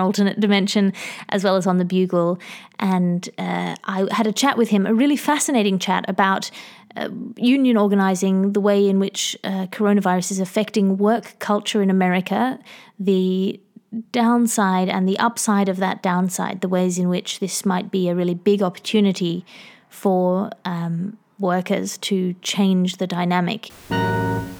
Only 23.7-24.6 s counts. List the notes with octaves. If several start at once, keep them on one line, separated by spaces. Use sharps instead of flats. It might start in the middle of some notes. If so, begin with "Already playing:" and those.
A1 F#2 A#5 F#6 A#6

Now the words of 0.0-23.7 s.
alternate dimension, as well as on The Bugle. And uh, I had a chat with him, a really fascinating chat about. Uh, union organizing, the way in which uh, coronavirus is affecting work culture in America, the downside and the upside of that downside, the ways in which this might be a really big opportunity for um, workers to change the dynamic